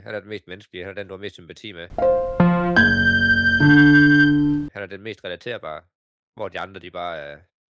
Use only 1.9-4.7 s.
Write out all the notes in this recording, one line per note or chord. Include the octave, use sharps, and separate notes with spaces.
C5 F5
F3
F#1 G6 G#6
D3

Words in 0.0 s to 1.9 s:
Han er den mest menneskelige. Han er den, du har mest sympati med.